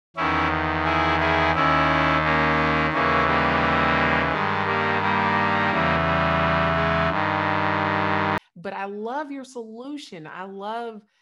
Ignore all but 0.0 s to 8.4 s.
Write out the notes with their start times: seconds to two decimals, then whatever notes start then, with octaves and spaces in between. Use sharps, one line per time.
0.17 E2 D#3 C#4 E4
0.85 E4 G#4
1.20 E4 G#4
1.55 D#2 D#3 C#4 E4
2.24 A#3 C#4
2.93 D#2 C#3 E3 A#3 C#4
3.28 G3 A#3
4.31 G2 D#3 G#3
4.67 G3 A#3
5.02 G3 A#3
5.71 E2 C#3 E3
6.06 G3
6.75 G#3
7.10 G2 D#3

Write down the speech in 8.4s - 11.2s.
But I love your solution. I love